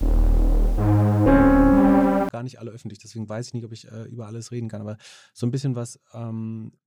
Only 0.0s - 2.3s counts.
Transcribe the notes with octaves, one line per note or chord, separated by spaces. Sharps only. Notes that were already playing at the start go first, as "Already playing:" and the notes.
D#1
G#2
D1 C4 C#4
G3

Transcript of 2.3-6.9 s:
gar nicht alle öffentlich, deswegen weiß ich nicht, ob ich äh, über alles reden kann, aber so ein bisschen was ähm,